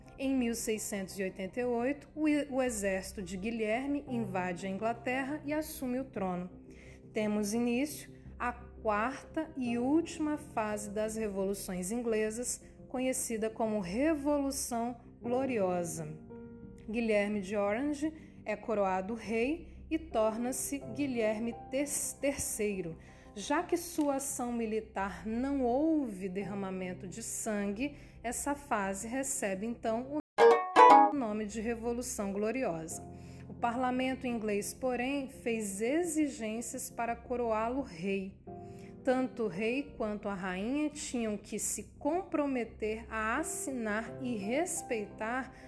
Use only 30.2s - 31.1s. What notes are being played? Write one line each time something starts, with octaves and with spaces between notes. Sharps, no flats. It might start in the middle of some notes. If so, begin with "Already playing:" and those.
G#3 A#3 D5
F#4
E4 F#4 A4 B4
G#3 C#4 D#4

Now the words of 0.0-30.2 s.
Em 1688, o exército de Guilherme invade a Inglaterra e assume o trono. Temos início a quarta e última fase das revoluções inglesas, conhecida como Revolução Gloriosa. Guilherme de Orange é coroado rei e torna-se Guilherme III, já que sua ação militar não houve derramamento de sangue, essa fase recebe então o